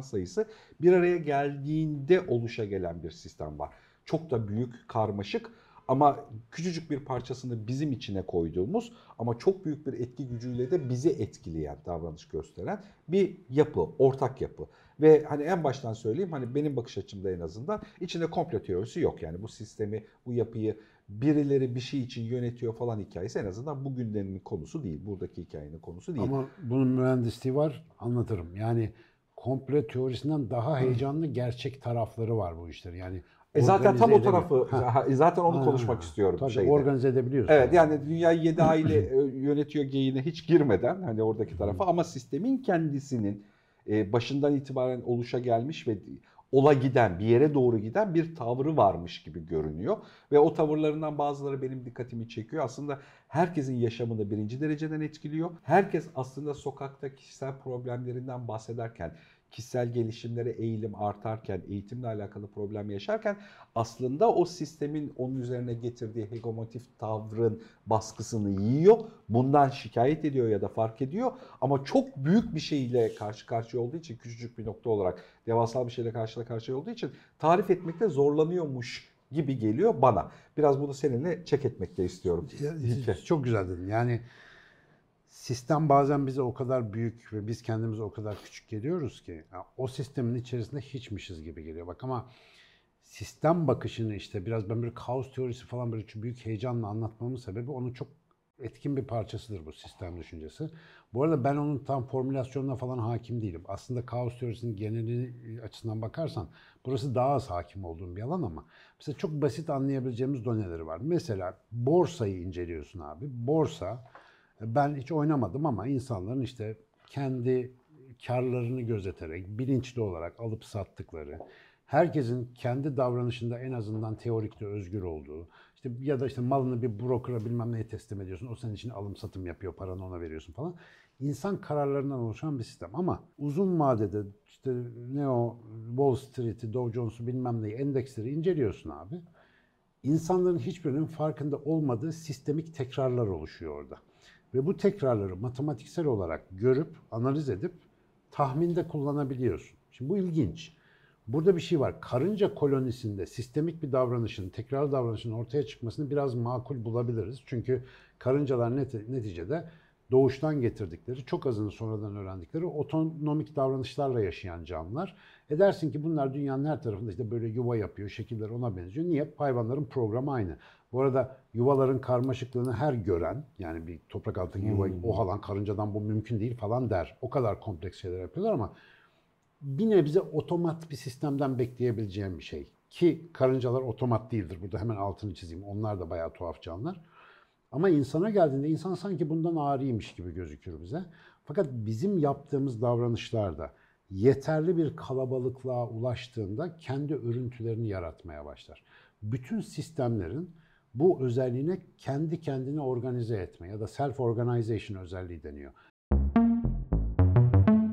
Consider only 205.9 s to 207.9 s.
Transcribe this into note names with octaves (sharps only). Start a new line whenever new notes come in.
C#2
A#3
F1
A1
F#2
B2
G2
A3